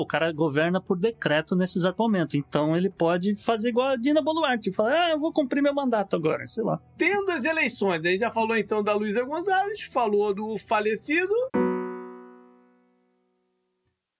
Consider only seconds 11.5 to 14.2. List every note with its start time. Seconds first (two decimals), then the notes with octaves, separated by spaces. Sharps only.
11.54 F#3 B3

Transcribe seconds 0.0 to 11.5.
O cara governa por decreto nesse exato momento. Então ele pode fazer igual a Dina Boluarte, falar, ah, eu vou cumprir meu mandato agora, sei lá. Tendo as eleições, a gente já falou então da Luísa Gonzalez, falou do falecido.